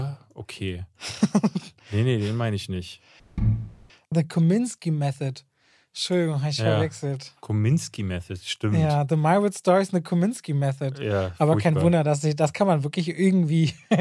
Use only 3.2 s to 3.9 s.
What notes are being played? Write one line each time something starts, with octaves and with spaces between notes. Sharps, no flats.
A2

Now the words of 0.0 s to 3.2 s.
okay. nee, nee, den meine ich nicht.